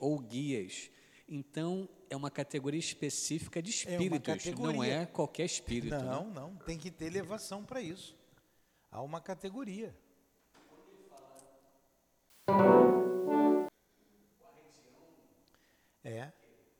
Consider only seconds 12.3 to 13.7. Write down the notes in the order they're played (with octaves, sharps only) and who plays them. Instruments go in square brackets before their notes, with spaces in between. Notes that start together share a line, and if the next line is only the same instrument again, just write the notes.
[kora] G3
[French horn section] D2 C3 E3 B3 [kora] F#3
[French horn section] D3 A3 D4 F#4